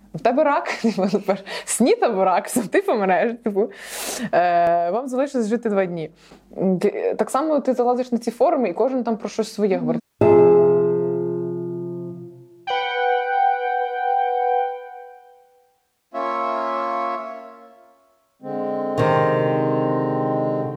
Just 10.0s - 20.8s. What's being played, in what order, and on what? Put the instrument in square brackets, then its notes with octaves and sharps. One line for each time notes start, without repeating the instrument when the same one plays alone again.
[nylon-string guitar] C3 F3 F4 G#4 E5
[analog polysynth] B4 F#5 G5
[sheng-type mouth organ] A#3 C#4 F4 C#5 E5
[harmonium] D3 G#3 C4
[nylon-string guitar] C3 D#3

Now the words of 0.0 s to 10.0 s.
В тебе рак, снід або рак, ти помреш. Типу, е, вам залишилось жити два дні. Так само ти залазиш на ці форуми, і кожен там про щось своє говорить.